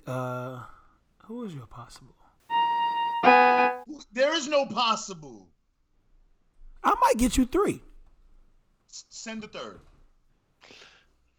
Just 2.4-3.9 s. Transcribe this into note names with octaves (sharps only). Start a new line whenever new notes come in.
A#5
B3 G#5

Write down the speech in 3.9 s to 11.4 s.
there is no possible. I might get you three. S- Send the third.